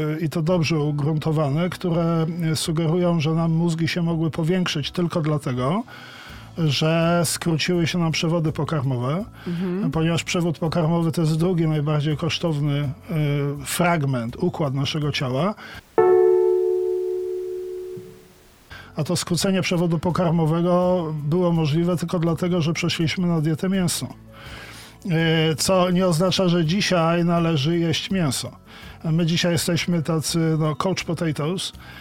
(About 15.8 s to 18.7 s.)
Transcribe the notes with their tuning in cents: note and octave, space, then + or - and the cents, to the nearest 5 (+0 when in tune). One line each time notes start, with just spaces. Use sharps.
F#4 -15 A4 +0